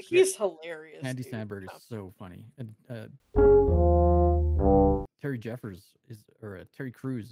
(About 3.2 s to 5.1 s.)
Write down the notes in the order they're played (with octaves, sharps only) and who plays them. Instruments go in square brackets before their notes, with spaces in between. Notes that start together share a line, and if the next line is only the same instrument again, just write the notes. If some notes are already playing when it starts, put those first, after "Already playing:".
[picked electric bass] F#1 C#4 [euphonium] G#4
[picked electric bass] D#2 [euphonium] F3
[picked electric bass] D1 C#2 [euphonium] G2